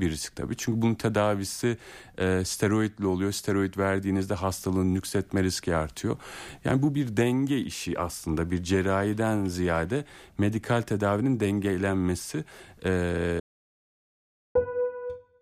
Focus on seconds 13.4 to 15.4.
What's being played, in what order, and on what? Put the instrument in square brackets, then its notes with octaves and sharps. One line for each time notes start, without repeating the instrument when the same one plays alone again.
[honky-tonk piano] B4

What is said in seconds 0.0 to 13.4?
bir risk tabii. Çünkü bunun tedavisi e, steroidli oluyor. Steroid verdiğinizde hastalığın nüksetme riski artıyor. Yani bu bir denge işi aslında. Bir cerrahiden ziyade medikal tedavinin dengelenmesi